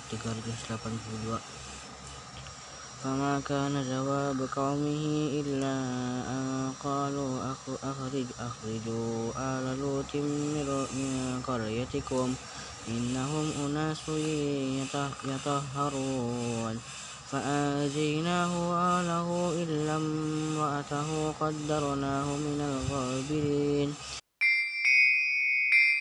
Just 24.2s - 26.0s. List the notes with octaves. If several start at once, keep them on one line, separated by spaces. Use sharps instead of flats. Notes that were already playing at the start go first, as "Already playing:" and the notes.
C7 D7
C#7 D#7
C7 D7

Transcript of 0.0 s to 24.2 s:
382 فما كان جواب قومه إلا أن قالوا أخرج أخرجوا آل لوط من قريتكم. إنهم أناس يطهرون. فآجيناه وآله إلا امرأته قدرناه من الغابرين.